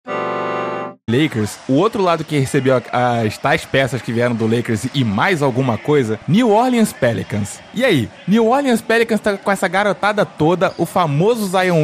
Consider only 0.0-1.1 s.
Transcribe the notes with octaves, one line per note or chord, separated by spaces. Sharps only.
B2 F3 G3 A3 B3 C4